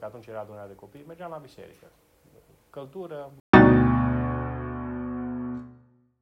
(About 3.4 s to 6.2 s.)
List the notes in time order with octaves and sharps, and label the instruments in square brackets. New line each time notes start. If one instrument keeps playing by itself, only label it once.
[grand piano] D2 B2 A6 [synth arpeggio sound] G3 D#4 F#4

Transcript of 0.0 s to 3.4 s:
că atunci era adunarea de copii, mergeam la biserică. Căldură,